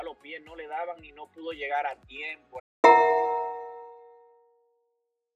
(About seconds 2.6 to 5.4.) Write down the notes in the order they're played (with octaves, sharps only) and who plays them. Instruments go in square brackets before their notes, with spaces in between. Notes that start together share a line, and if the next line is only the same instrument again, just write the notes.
[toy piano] A#4 E5 F#5 A#5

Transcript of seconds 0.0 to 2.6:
los pies no le daban y no pudo llegar a tiempo